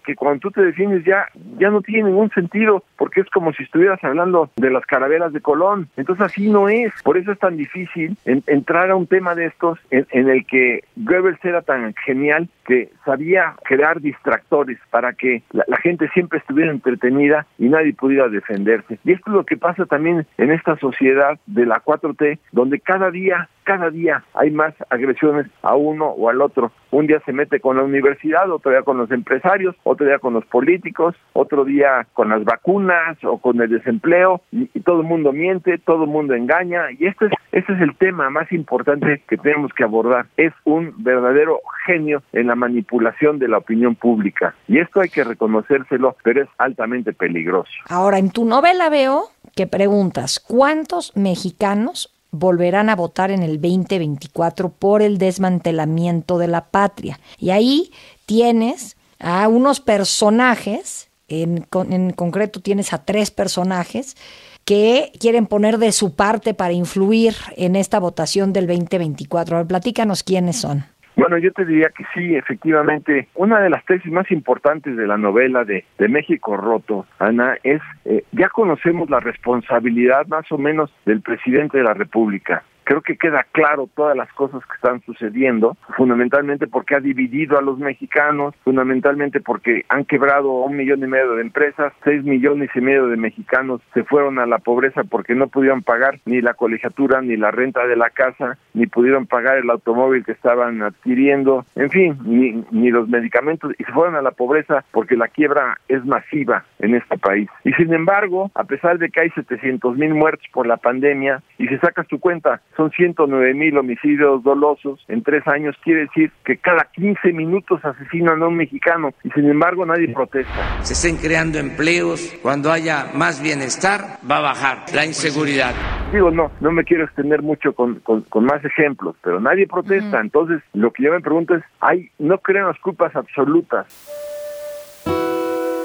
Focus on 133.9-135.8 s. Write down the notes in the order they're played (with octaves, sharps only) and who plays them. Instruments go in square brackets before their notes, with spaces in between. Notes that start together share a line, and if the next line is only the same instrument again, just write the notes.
[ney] D5
[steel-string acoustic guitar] E4 F#4 [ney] B4